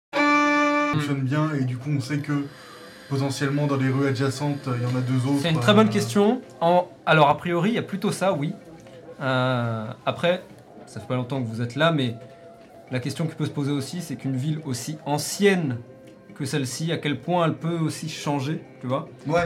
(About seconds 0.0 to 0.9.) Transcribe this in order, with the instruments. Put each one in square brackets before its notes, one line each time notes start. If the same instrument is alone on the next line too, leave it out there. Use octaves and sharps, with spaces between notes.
[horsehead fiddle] D4 D5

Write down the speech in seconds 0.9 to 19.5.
fonctionne bien, et du coup, on sait que potentiellement dans les rues adjacentes, il y en a deux autres. C'est une très bonne question. En- Alors, a priori, il y a plutôt ça, oui. Euh, Après, ça fait pas longtemps que vous êtes là, mais la question qui peut se poser aussi, c'est qu'une ville aussi ancienne que celle-ci, à quel point elle peut aussi changer, tu vois Ouais.